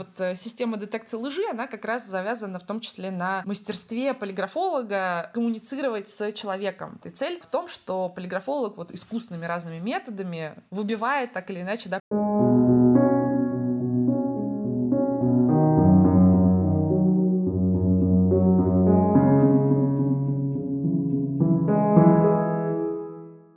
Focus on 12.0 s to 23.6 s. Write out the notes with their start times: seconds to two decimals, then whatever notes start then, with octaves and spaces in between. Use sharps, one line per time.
12.11 G#3
12.39 B2
12.67 B2
12.95 C#4
13.23 B2
13.51 B2
13.80 B2
14.08 C#4
14.36 G#3
14.64 B2
14.92 C#4
15.21 B2
15.49 D#3
15.77 F#2
16.04 F#2
16.34 F#2
16.61 D#3
16.90 F#3
17.18 F#3
17.46 F#2
17.74 F#2
18.01 F#2
18.31 F#3
18.58 F#2
18.86 G#3
19.15 C#3
19.43 C#3
19.71 C#3
19.99 C#3
20.28 C#3
20.55 C#3
20.84 E3
21.12 C#3
21.40 E3
21.68 G#3
21.96 E3
22.24 G#4